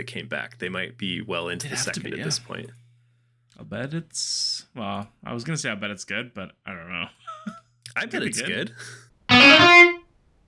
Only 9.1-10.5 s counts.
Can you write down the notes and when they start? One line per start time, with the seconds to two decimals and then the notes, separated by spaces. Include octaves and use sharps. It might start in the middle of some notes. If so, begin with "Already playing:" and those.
9.31 B3
9.40 C#4
9.50 D#4
9.59 F4